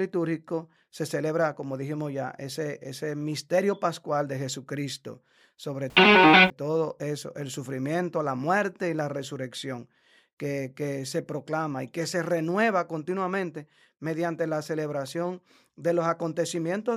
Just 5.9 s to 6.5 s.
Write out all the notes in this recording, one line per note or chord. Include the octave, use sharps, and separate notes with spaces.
F#3
G#3
F#3
D#3
F#3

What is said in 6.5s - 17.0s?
todo eso, el sufrimiento, la muerte y la resurrección. Que, que, se proclama y que se renueva continuamente mediante la celebración de los acontecimientos